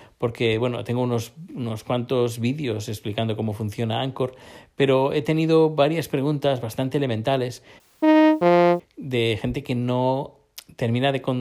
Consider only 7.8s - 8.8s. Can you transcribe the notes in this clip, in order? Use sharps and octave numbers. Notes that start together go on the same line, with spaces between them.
D#4
F3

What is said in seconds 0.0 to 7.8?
porque bueno, tengo unos, unos cuantos vídeos explicando cómo funciona Anchor, pero he tenido varias preguntas bastante elementales